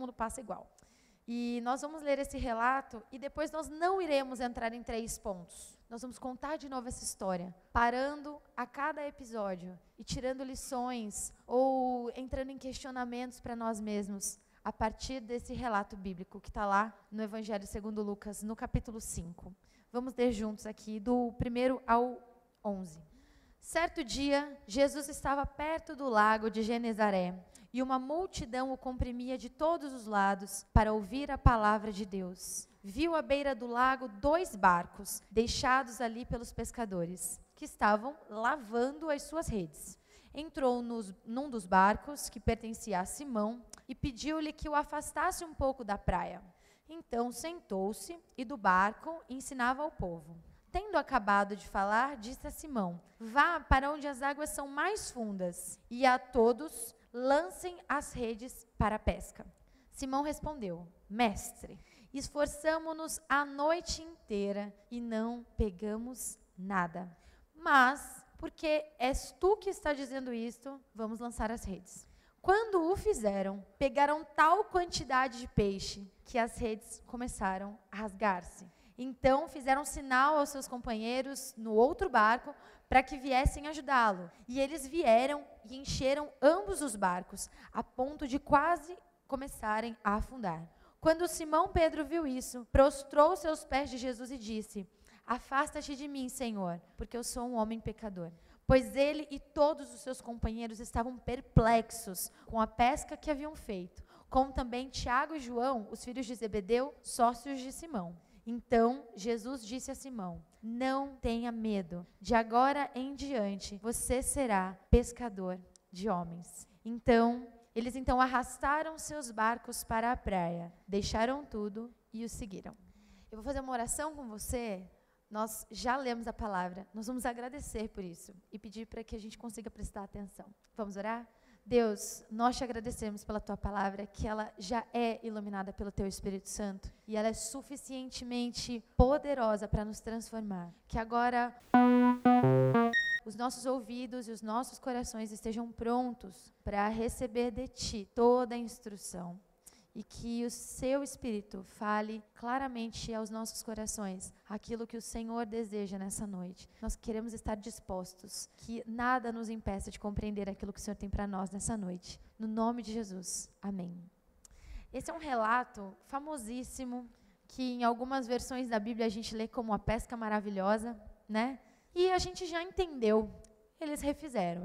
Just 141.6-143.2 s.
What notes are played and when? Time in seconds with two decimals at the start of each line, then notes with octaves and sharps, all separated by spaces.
141.74 B3
142.25 B3
142.43 C3
142.74 A#3
142.93 A#6